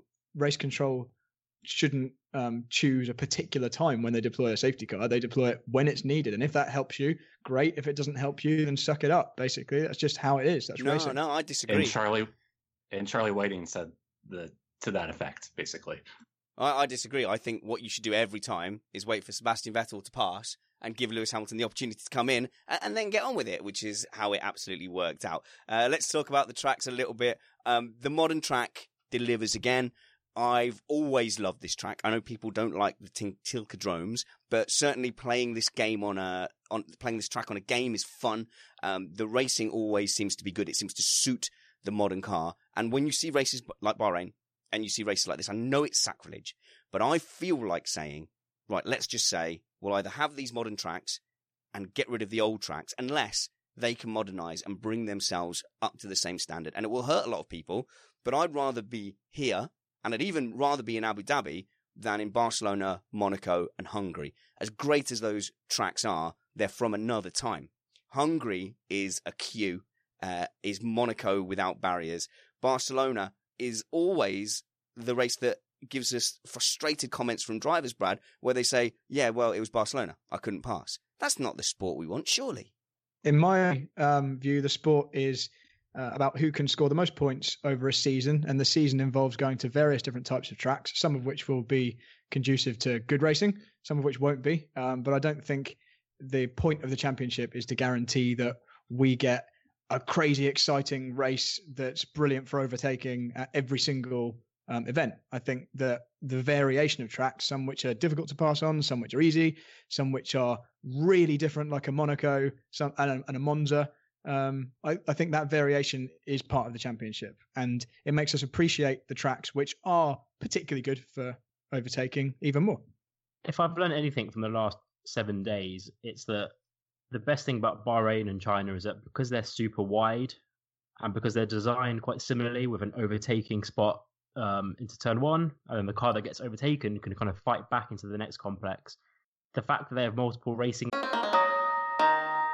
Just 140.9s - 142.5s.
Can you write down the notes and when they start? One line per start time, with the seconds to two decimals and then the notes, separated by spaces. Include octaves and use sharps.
140.93 C#4
141.03 C4
141.13 A#3
141.23 G#3
141.33 F#3 A#5 D#6 A#6
141.99 D#3 A#5 D#6 A#6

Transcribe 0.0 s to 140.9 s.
race control shouldn't um, choose a particular time when they deploy a safety car. They deploy it when it's needed, and if that helps you, great. If it doesn't help you, then suck it up. Basically, that's just how it is. That's no, racing. no, I disagree. And Charlie and Charlie Whiting said the to that effect, basically. I, I disagree. I think what you should do every time is wait for Sebastian Vettel to pass and give Lewis Hamilton the opportunity to come in and, and then get on with it, which is how it absolutely worked out. Uh, let's talk about the tracks a little bit. Um, the modern track delivers again. I've always loved this track. I know people don't like the Tin- Tilkadromes, but certainly playing this game on a, on playing this track on a game is fun. Um, the racing always seems to be good. It seems to suit the modern car. And when you see races like Bahrain and you see races like this, I know it's sacrilege, but I feel like saying, right, let's just say we'll either have these modern tracks and get rid of the old tracks unless they can modernize and bring themselves up to the same standard. And it will hurt a lot of people, but I'd rather be here and I'd even rather be in Abu Dhabi than in Barcelona, Monaco and Hungary. As great as those tracks are, they're from another time. Hungary is a queue, uh, is Monaco without barriers. Barcelona is always the race that gives us frustrated comments from drivers, Brad, where they say, yeah, well, it was Barcelona. I couldn't pass. That's not the sport we want, surely. In my um, view, the sport is uh, about who can score the most points over a season, and the season involves going to various different types of tracks, some of which will be conducive to good racing, some of which won't be. Um, but I don't think the point of the championship is to guarantee that we get a crazy exciting race that's brilliant for overtaking at every single um, event. I think that the variation of tracks, some which are difficult to pass on, some which are easy, some which are really different, like a Monaco, some and a, and a Monza. Um, I, I think that variation is part of the championship, and it makes us appreciate the tracks which are particularly good for overtaking even more. If I've learned anything from the last seven days, it's that the best thing about Bahrain and China is that because they're super wide and because they're designed quite similarly with an overtaking spot um, into turn one, and then the car that gets overtaken can kind of fight back into the next complex. The fact that they have multiple racing